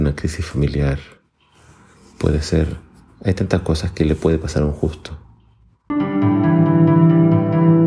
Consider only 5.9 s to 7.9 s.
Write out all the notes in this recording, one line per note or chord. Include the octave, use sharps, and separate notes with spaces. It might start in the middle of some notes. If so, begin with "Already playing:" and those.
Already playing: D4
G3
A2
E3
E3
E3
G3
A2
E3